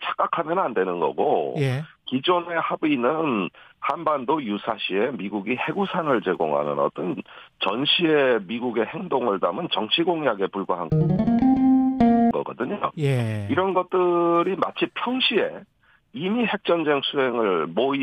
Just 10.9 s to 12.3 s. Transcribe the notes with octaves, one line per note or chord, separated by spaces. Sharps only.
D#3
F3
F#3
A3
A#3
C4
C4
A#3